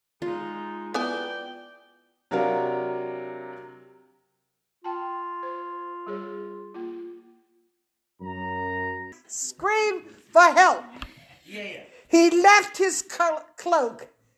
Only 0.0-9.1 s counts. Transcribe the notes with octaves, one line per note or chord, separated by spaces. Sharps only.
G#3 D#4 F4
B3 E4 D5 G5 G#5
C3 F#3 D4 A#4 F5
F4 G5 A5
C5
G3 G#4 C#5
A#3 F4
F#2 A#5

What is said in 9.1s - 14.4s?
screamed for help, he left his cloak